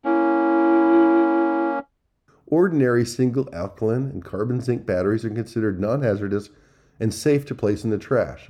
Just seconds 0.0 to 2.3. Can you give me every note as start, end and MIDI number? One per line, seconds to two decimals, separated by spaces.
0.05 1.79 58
0.05 1.79 61
0.05 1.69 64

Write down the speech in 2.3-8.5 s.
ordinary single alkaline and carbon zinc batteries are considered non hazardous and safe to place in the trash.